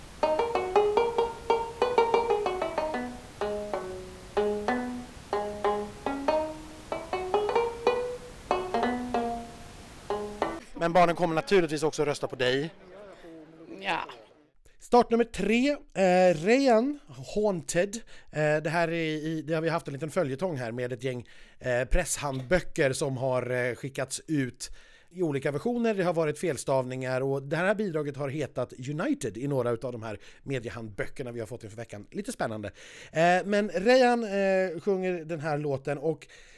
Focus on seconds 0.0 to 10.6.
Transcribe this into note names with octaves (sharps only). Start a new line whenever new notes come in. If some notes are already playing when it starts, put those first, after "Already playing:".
D#4
A#4
F#4
G#4
A#4
A#4
A#4
B4
A#4
A#4
G#4
F#4
E4
D#4
B3
G#3
F#3
G#3
B3
G#3
G#3
C#4
D#4
E4
F#4
G#4
B4
A#4
B4
F#4
A#3
B3
A#3
G#3
E3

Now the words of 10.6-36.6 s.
Men barnen kommer naturligtvis också att rösta på dig. Ja. Start nummer tre, eh, Rayan Haunted. Eh, det här är i, det har vi haft en liten följetong här med ett gäng eh, presshandböcker som har eh, skickats ut i olika versioner, det har varit felstavningar och det här bidraget har hetat United i några av de här mediehandböckerna vi har fått inför veckan. Lite spännande. Eh, men Rayan eh, sjunger den här låten och